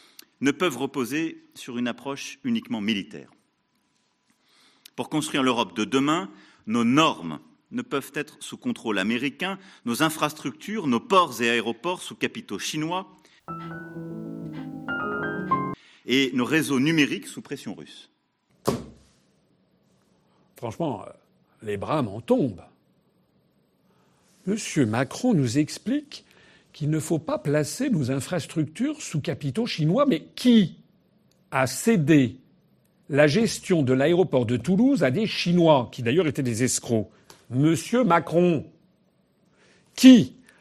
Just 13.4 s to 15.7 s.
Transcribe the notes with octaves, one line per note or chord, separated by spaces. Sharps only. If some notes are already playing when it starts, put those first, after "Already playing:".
E3 E6
E3
F#6
E3
E3
A3
C#4
D#3
C4
C4
C4 F6
G#3 D#6
F6
D#3 G6
F#3
C#3 C6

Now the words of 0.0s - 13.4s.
ne peuvent reposer sur une approche uniquement militaire. Pour construire l'Europe de demain, nos normes ne peuvent être sous contrôle américain, nos infrastructures, nos ports et aéroports sous capitaux chinois